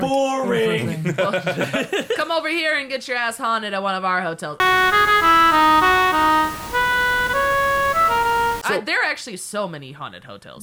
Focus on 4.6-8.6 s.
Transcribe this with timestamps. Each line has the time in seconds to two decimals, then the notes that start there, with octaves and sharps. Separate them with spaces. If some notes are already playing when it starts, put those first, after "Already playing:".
Already playing: F#4
4.92 G#4
5.07 G#4
5.22 E4
5.52 D#4
5.82 F#4
6.13 D#4
6.74 B4
7.29 B4
7.34 C#5
7.94 E5
8.09 A#4
8.24 A#4